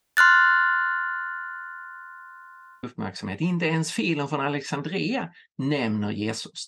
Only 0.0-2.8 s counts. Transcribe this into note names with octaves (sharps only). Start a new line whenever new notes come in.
C6 F6 F#6 A6